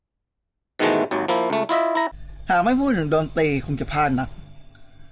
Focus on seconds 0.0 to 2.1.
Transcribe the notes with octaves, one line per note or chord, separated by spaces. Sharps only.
G#2 B2 D#3 E3 G#3 A3
G#1 D#2 F#3
F3 A#3 E4
C#2 A3
E4 F4 D#5 E5
E4 A#5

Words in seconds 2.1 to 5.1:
หากไม่พูดถึงดนตรีคงจะพลาดนัก